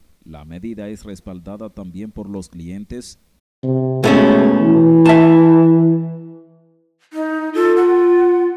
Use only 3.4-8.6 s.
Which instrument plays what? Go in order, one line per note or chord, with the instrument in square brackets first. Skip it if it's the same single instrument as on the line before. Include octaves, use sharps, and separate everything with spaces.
[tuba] C3
[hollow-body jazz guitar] B2 A3 C#4 [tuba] G#3
[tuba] E3
[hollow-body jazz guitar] E5 A5
[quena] D#4
[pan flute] F4 [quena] A4
[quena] F#5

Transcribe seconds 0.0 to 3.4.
La medida es respaldada también por los clientes